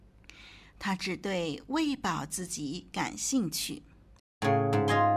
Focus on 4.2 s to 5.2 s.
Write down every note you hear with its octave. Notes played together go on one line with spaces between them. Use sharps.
A2 C#3
G#2
F4 D#5 G#5 C6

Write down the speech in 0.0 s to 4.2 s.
他只对喂饱自己感兴趣，